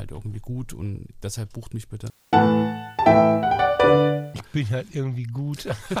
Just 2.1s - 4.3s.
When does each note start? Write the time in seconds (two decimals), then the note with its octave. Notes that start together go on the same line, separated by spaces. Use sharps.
2.33 A2 E3 F#5 A5
2.99 A5
3.06 A2 E3 E5 G5
3.43 F#5
3.51 G5
3.59 D5 F#5
3.79 D3 B4 D5